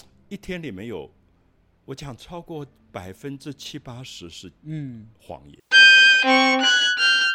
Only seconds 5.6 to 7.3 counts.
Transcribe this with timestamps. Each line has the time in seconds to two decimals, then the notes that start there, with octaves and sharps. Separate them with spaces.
5.72 G6 D#7
6.25 C4 C#6
6.61 F#6 G#6
6.98 F6 G6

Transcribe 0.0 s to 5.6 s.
一天里面有，我讲超过百分之七八十是嗯谎言。